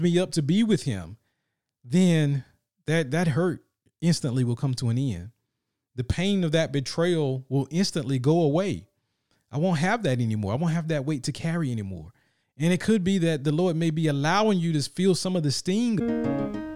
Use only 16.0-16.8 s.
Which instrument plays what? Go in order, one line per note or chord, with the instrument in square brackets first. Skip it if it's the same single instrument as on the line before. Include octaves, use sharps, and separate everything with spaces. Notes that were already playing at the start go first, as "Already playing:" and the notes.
Already playing: [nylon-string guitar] A#3
D#4
C#3
G#3
D#4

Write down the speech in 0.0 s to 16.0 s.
me up to be with him, then that that hurt instantly will come to an end. The pain of that betrayal will instantly go away. I won't have that anymore. I won't have that weight to carry anymore. And it could be that the Lord may be allowing you to feel some of the sting